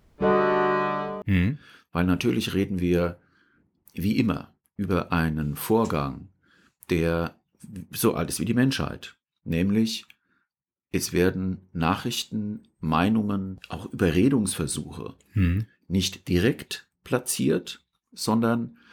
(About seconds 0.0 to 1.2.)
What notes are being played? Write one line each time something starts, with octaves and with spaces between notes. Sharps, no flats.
D3 G3 F#4 A4 D#5